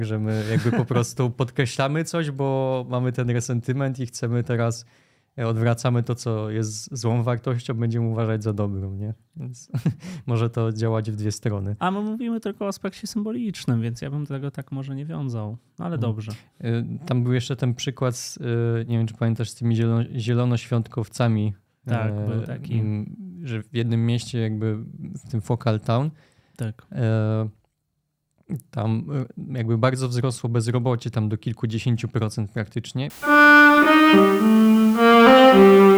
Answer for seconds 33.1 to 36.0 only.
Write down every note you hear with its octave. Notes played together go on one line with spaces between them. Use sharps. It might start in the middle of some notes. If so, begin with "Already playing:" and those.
D4
D#4
G3
A3
A#3
C4
G3